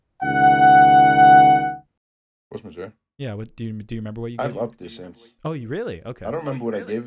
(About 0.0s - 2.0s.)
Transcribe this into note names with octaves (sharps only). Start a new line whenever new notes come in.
C#2 D#3 F#5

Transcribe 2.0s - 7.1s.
Force Majeure. Yeah. What do you do? You remember what you I've gave? it? upped it since. Oh, you really? Okay. I don't remember what I gave